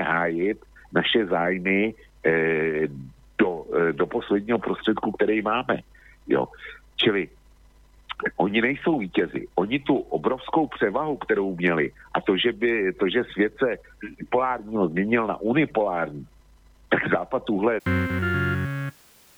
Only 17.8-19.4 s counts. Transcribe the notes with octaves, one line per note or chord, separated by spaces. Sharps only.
F#2 C4
F#2
F4
C#3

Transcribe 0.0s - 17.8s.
hájit naše zájmy e, do, do posledního prostředku, který máme. Jo. Čili oni nejsou vítězi. Oni tu obrovskou převahu, kterou měli, a to, že, by, to, že svět se polárního změnil na unipolární, tak Západ tuhle,